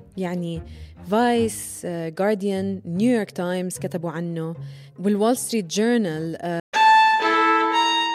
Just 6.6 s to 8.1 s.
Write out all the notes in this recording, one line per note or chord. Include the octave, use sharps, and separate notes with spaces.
A5
E4 A4
A#5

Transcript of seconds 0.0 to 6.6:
يعني Vice Guardian New York Times كتبوا عنه. والوول ستريت جورنال